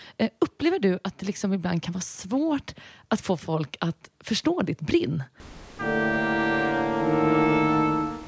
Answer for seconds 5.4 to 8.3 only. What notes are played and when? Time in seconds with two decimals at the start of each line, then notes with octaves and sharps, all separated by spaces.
5.80 A2 D3 A#3 G4
7.03 D#3 A4